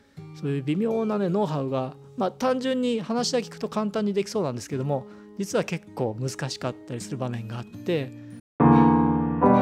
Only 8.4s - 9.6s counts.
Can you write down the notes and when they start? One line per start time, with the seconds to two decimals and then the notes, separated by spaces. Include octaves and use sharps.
8.60 E2 D3 A#3
9.41 B2 G3 B3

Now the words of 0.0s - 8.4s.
そういう微妙なねノウハウがまあ単純に話だけ聞くと簡単にできそうなんですけども実は結構難しかったりする場面があって